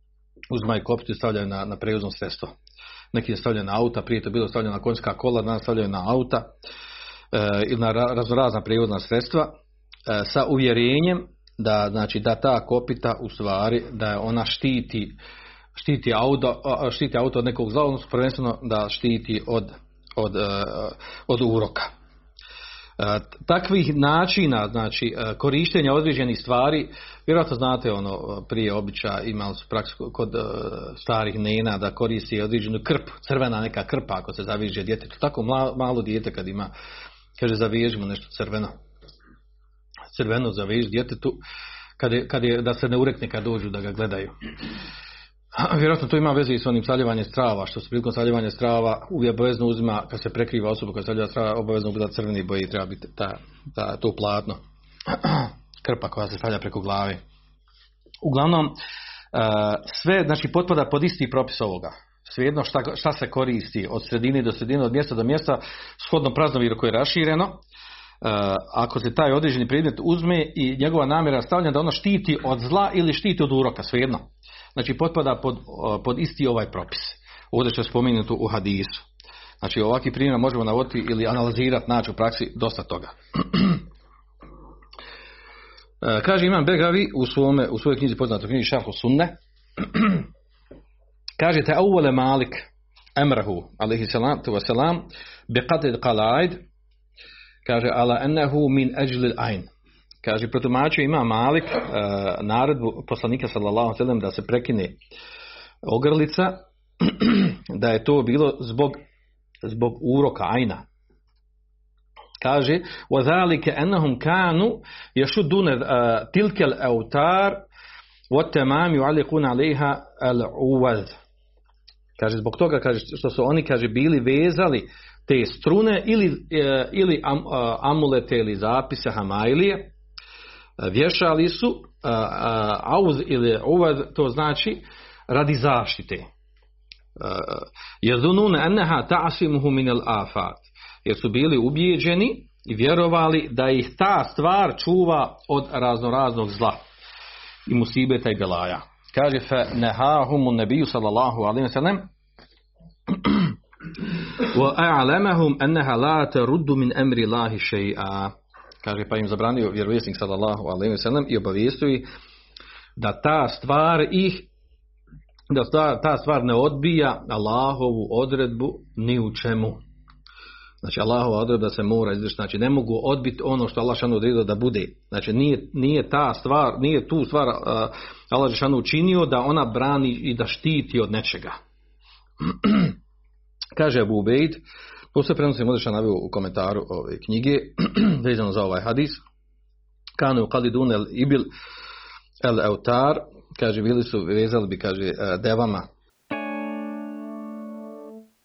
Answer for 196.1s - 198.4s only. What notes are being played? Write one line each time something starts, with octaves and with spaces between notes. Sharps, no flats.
A3 D4 C#5 G#5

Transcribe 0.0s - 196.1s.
Uzmaju kopitu i stavljaju na, na prevozno sredstvo. Neki je stavljaju na auta, prije to bilo stavljeno na konjska kola, danas stavljaju na auta ili na raznorazna prevozna sredstva sa uvjerenjem da znači da ta kopita u stvari da ona štiti štiti auto, štiti auto od nekog zla, prvenstveno da štiti od, od, od uroka. Takvih načina, znači korištenja određenih stvari, vjerojatno znate ono prije običaja imali su praksu kod starih nena da koristi određenu krpu, crvena neka krpa ako se zaviže djetetu, tako malo, dijete kad ima, kaže zaviježimo nešto crveno, crveno zaveži djetetu, kad je, kad je, da se ne urekne kad dođu da ga gledaju. Vjerojatno to ima veze i s onim saljivanjem strava, što se prilikom saljevanja strava uvijek obavezno uzima, kad se prekriva osoba koja saljeva strava, obavezno gleda crveni boji, treba biti ta, ta, to platno, krpa koja se stavlja preko glave. Uglavnom, e, sve, znači, potpada pod isti propis ovoga. Svejedno šta, šta se koristi od sredine do sredine, od mjesta do mjesta, shodno praznoviru koje je rašireno, ako se taj određeni predmet uzme i njegova namjera stavlja da ono štiti od zla ili štiti od uroka, svejedno. Znači potpada pod, pod isti ovaj propis. Ovdje će spomenuti u hadisu. Znači ovakvi primjer možemo navoditi ili analizirati, naći u praksi dosta toga. E, kaže Imam Begavi u, svome, u svojoj knjizi poznatoj knjizi Šarhu Sunne, kažete Auvale Malik Emrahu, alaihi salatu wasalam, qatid qalaid, kaže ala ennehu min ajlil ain. Kaže, protumačio ima Malik uh, naredbu poslanika sallallahu sallam da se prekine ogrlica, da je to bilo zbog, zbog uroka ajna. Kaže, وَذَلِكَ أَنَّهُمْ كَانُوا يَشُدُّونَ تِلْكَ الْأَوْتَارِ وَتَمَامِ يُعَلِقُونَ عَلَيْهَا الْعُوَذِ Kaže, zbog toga kaže, što su oni kaže, bili vezali te strune ili, ili am, amulete ili zapise Hamailije, vješali su auz ili uvad, to znači radi zaštite. Jezunun enneha ta'asimuhu min al afat. Jer su bili ubijeđeni i vjerovali da ih ta stvar čuva od raznoraznog zla i musibeta i belaja. Kaže fe nehahumu nebiju sallallahu wa sallam a'lamahum annaha la taruddu min amri Allahi shay'a kaže pa im zabranio vjerovjesnik sallallahu alejhi ve sellem i obavijestio ih da ta stvar ih da ta, ta stvar ne odbija Allahovu odredbu ni u čemu. Znači Allahova odredba se mora izvršiti, znači ne mogu odbiti ono što Allah šanu odredio da bude. Znači nije, nije ta stvar, nije tu stvar uh, Allah šanu učinio da ona brani i da štiti od nečega. Kaže Abu Ubejd, to se prenosi Modriša navio u komentaru ove knjige, vezano za ovaj hadis. Kanu qalidun el ibil el eutar, kaže, bili su, vezali bi, kaže, devama